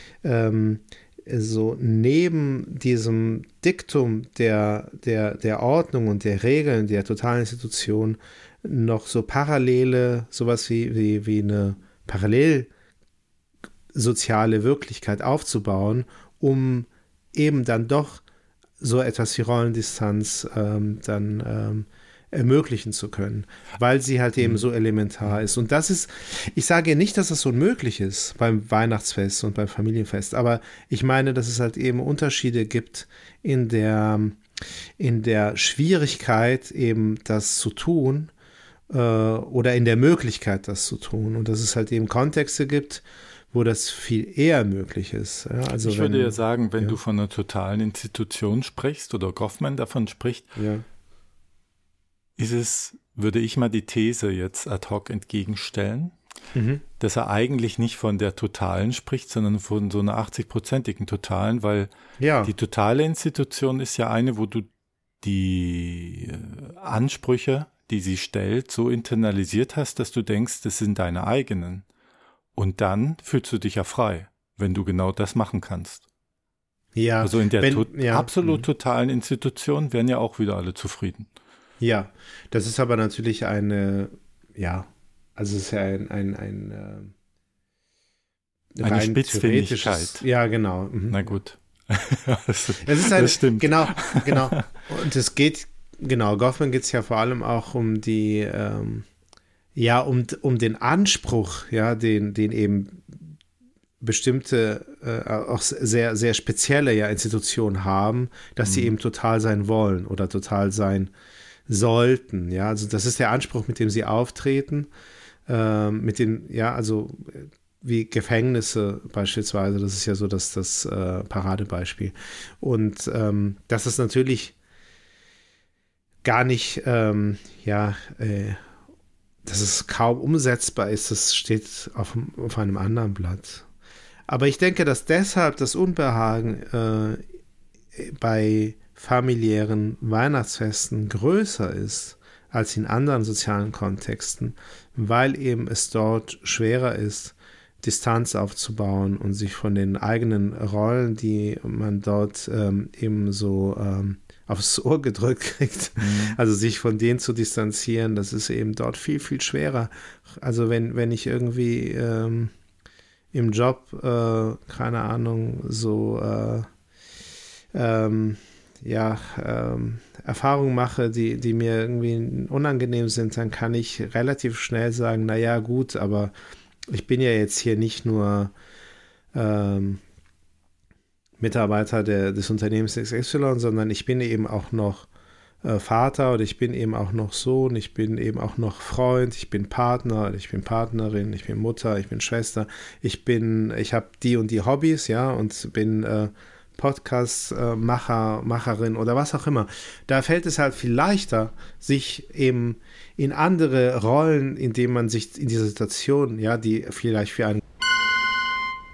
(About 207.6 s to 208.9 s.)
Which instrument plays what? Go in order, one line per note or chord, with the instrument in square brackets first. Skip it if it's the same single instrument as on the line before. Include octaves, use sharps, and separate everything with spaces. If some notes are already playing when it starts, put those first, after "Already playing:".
[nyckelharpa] C6 [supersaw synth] F#6